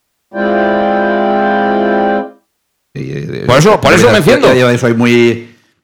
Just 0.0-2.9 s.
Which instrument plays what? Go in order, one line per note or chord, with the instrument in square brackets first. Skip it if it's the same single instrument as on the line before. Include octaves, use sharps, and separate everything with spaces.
[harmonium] G#3 C4 E4 F4 D5 G5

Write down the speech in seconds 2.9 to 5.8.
Y, Por eso- por eso me enciendo. soy muy